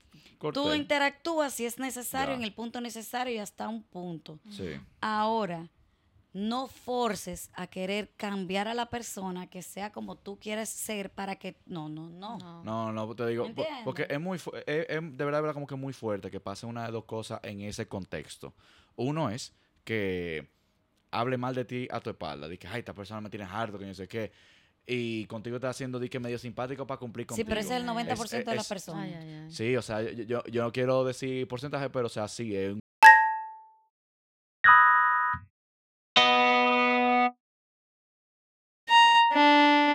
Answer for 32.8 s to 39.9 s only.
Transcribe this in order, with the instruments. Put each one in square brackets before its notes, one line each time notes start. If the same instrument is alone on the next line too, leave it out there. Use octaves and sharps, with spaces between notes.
[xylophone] A5 G#6 A#6
[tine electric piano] B5 D#6 E6 F#6 G#6 A#6
[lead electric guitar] B3 D#5
[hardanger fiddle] A#5
D4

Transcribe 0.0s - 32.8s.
Corté. Tú interactúas si es necesario, Ya. en el punto necesario y hasta un punto. Sí. Ahora, no forces a querer cambiar a la persona que sea como tú quieres ser para que... No, no, no. No. No, no, te digo, porque es muy, fu- es, es de verdad, de verdad como que muy fuerte que pase una de dos cosas en ese contexto. Uno es que hable mal de ti a tu espalda, de que, ay, esta persona me tiene harto, que no sé qué, y contigo está haciendo de que medio simpático para cumplir Sí, contigo. pero ese es el 90% de las es- personas. Ay, ay, ay. Sí, o sea, yo, yo, no quiero decir porcentaje, pero o sea, sí, es un